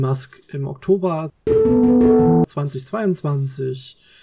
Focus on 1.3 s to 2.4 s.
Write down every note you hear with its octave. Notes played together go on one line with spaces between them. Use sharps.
A4
B3
B3
A4
E3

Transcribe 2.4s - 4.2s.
2022